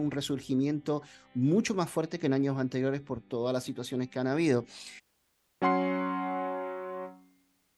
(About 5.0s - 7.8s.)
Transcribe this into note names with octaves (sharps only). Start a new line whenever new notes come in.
F#3 C#4 F#5 C6 C7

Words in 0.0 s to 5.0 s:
un resurgimiento mucho más fuerte que en años anteriores por todas las situaciones que han habido.